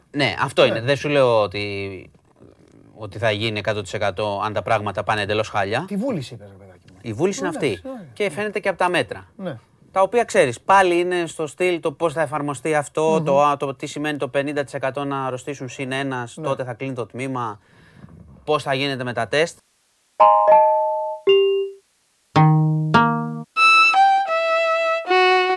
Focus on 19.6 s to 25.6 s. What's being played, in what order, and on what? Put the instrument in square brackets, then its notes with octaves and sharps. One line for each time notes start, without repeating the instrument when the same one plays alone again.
[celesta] D#5 G#5 A#5 C6
D#5 A5
G4 F7
[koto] D#3
A#3
[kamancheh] E6
G5
E5
F#4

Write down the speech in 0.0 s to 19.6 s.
Ναι, αυτό είναι. Δεν σου λέω ότι, ότι θα γίνει 100% αν τα πράγματα πάνε εντελώς χάλια. Τη βούληση είπες, ρε παιδάκι μου. Η βούληση είναι αυτή. Εντάξει, ωραία. Και φαίνεται και από τα μέτρα. Ναι. Τα οποία ξέρεις, πάλι είναι στο στυλ το πώς θα εφαρμοστεί αυτό, το, α, το τι σημαίνει το 50% να αρρωστήσουν συν ένα, Ναι. τότε θα κλείνει το τμήμα, πώς θα γίνεται με τα τεστ.